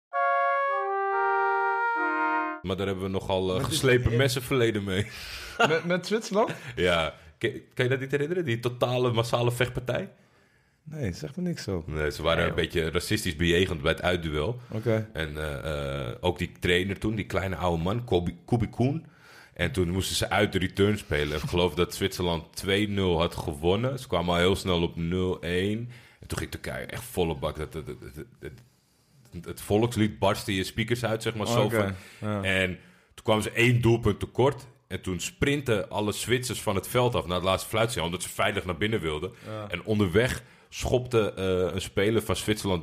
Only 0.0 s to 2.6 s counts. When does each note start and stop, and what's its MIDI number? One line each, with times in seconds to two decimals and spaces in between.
0.14 0.89 73
0.14 0.55 77
0.69 1.83 67
1.14 2.43 70
1.97 2.55 63
1.97 2.55 65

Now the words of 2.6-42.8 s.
Maar daar hebben we nogal eh, dit- geslepen messen verleden mee. Met, met Zwitserland? ja. Kan, kan je dat niet herinneren? Die totale massale vechtpartij? Nee, zeg me niks zo. Nee, ze waren Nee, een beetje racistisch bejegend bij het uitduel. Oké. En eh, eh, ook die trainer toen, die kleine oude man, Kobi, Kubi Koen. En toen moesten ze uit de return spelen. Ik geloof dat Zwitserland 2-0 had gewonnen. Ze kwamen al heel snel op 0-1. En toen ging Turkije echt volle bak. Dat, dat- dat- het volkslied barstte je speakers uit, zeg maar. Zo Oké, van- ja. En toen kwamen ze één doelpunt tekort. En toen sprinten alle Zwitsers van het veld af naar het laatste fluitsignaal. Omdat ze veilig naar binnen wilden. En onderweg schopte eh, een speler van Zwitserland...